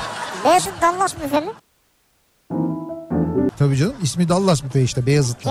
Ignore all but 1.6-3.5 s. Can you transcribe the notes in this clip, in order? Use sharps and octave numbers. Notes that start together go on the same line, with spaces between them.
D#3 E3 A#3 C4 D#4
E4
E5
E2 F3 A3 D4
A4
C3 G3 C#4 D4